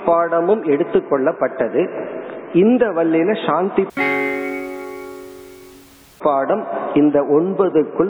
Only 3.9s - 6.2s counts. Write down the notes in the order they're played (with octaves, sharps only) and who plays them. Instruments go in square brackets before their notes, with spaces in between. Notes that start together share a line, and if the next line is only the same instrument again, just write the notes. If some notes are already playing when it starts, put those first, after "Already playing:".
[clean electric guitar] C#4 F#4 G#4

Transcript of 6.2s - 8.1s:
பாடம் இந்த ஒன்பதுக்குள்